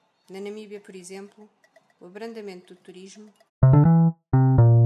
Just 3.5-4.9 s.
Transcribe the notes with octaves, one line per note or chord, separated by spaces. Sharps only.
C3
D3
E3
C3
A#2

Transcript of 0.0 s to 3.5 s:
Na Namíbia, por exemplo, o abrandamento do turismo